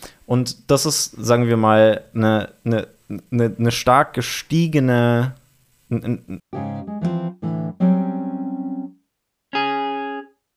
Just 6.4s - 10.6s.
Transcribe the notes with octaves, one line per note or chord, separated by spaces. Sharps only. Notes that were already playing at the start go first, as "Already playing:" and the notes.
G#2 C#3 G4
G#3
E3 F3 A3 C4
A2 D3 E3 E4
F#3 G3 C4 C#4
C#4 G#4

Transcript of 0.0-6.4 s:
und das ist, sagen wir mal, eine, eine, eine, eine stark gestiegene ein,